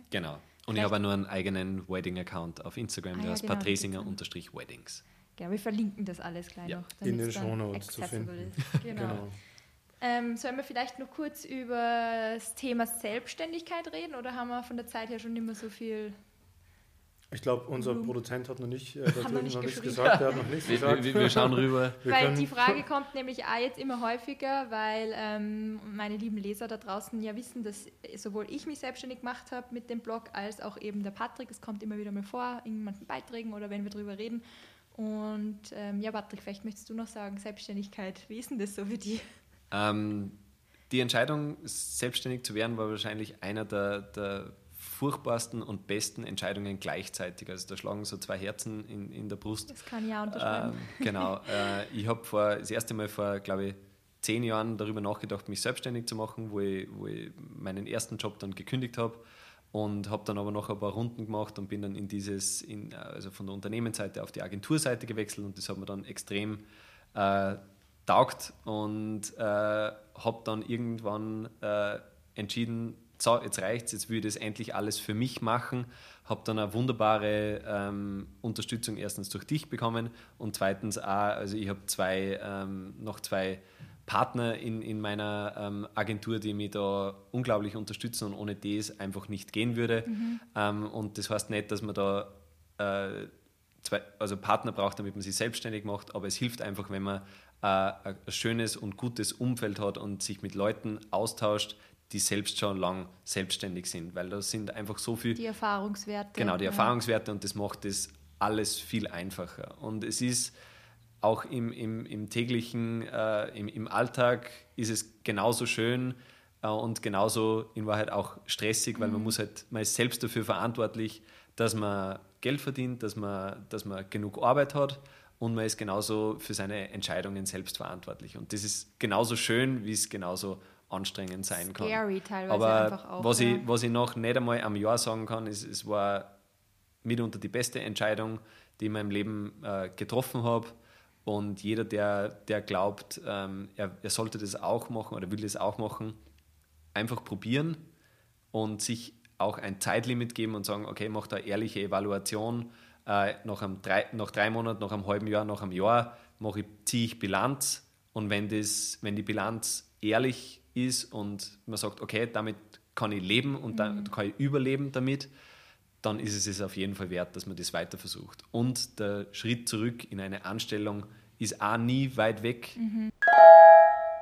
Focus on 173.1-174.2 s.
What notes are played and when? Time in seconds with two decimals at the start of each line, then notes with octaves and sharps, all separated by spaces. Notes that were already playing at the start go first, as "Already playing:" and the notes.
173.22 G#6
173.28 F5
173.33 G#5
173.38 E5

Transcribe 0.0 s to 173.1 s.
Genau. Und Vielleicht- ich habe auch nur einen eigenen Wedding-Account auf Instagram, Ah, der ja, heißt genau, patresinger-weddings. Genau, wir verlinken das alles gleich Ja. noch. In den Shownotes zu finden. Ist. Genau. Ähm, sollen wir vielleicht noch kurz über das Thema Selbstständigkeit reden oder haben wir von der Zeit her schon immer so viel? Ich glaube, unser Mhm. Produzent hat noch nicht, äh, da Haben noch drüben nicht noch nichts geschrieben. gesagt. Er hat noch nichts Wir, gesagt. wir, wir schauen rüber. Wir weil können- die Frage kommt nämlich auch jetzt immer häufiger, weil ähm, meine lieben Leser da draußen ja wissen, dass sowohl ich mich selbstständig gemacht habe mit dem Blog, als auch eben der Patrick. Es kommt immer wieder mal vor, in manchen Beiträgen oder wenn wir drüber reden. Und ähm, ja, Patrick, vielleicht möchtest du noch sagen, Selbstständigkeit, wie ist denn das so für dich? Ähm, die Entscheidung, selbstständig zu werden, war wahrscheinlich einer der, der furchtbarsten und besten Entscheidungen gleichzeitig. Also da schlagen so zwei Herzen in, in der Brust. Das kann ich auch unterschreiben. Ähm, genau. Äh, ich habe vor das erste Mal vor, glaube ich, zehn Jahren darüber nachgedacht, mich selbstständig zu machen, wo ich, wo ich meinen ersten Job dann gekündigt habe und habe dann aber noch ein paar Runden gemacht und bin dann in dieses, in, also von der Unternehmensseite auf die Agenturseite gewechselt und das hat mir dann extrem äh, taugt und äh, habe dann irgendwann äh, entschieden, so, jetzt reicht's, jetzt will ich das endlich alles für mich machen. Habe dann eine wunderbare ähm, Unterstützung erstens durch dich bekommen und zweitens auch, also ich habe zwei, ähm, noch zwei Partner in, in meiner ähm, Agentur, die mich da unglaublich unterstützen und ohne das einfach nicht gehen würde. Mhm. Ähm, und das heißt nicht, dass man da äh, zwei, also Partner braucht, damit man sich selbstständig macht, aber es hilft einfach, wenn man äh, ein schönes und gutes Umfeld hat und sich mit Leuten austauscht, die selbst schon lang selbstständig sind, weil da sind einfach so viel... Die Erfahrungswerte. Genau, die Erfahrungswerte und das macht das alles viel einfacher. Und es ist auch im, im, im täglichen, äh, im, im Alltag ist es genauso schön äh, und genauso in Wahrheit auch stressig, weil mhm. man muss halt, man ist selbst dafür verantwortlich, dass man Geld verdient, dass man, dass man genug Arbeit hat und man ist genauso für seine Entscheidungen selbst verantwortlich. Und das ist genauso schön, wie es genauso anstrengend sein kann. Scary teilweise Aber einfach auch. Was, ja. ich, was ich noch nicht einmal am Jahr sagen kann, ist, es war mitunter die beste Entscheidung, die ich in meinem Leben äh, getroffen habe. Und jeder, der, der glaubt, ähm, er, er sollte das auch machen oder will das auch machen, einfach probieren und sich auch ein Zeitlimit geben und sagen, okay, mach da ehrliche Evaluation. Äh, nach, einem drei, nach drei Monaten, nach einem halben Jahr, nach einem Jahr mache ich, ziehe ich Bilanz. Und wenn, das, wenn die Bilanz ehrlich ist und man sagt, okay, damit kann ich leben und dann mhm. kann ich überleben damit, dann ist es es auf jeden Fall wert, dass man das weiter versucht. Und der Schritt zurück in eine Anstellung ist auch nie weit weg, mhm.